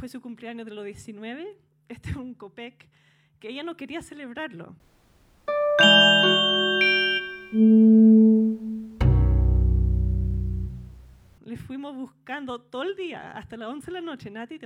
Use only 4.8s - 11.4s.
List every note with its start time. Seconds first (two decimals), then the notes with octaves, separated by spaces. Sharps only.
5.48 D5
5.79 E3 G#3 G6 F7 G7
6.23 F#4
6.81 D7
7.54 A3
9.00 B1 F#2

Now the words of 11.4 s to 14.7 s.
Le fuimos buscando todo el día, hasta las 11 de la noche, Nati, te